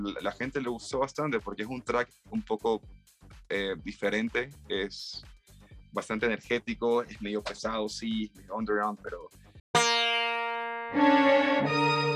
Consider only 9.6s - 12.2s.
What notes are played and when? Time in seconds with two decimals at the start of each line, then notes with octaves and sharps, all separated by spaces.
9.75 A#3
10.94 C#4 D4 C#5
11.64 D3 A#4 D#6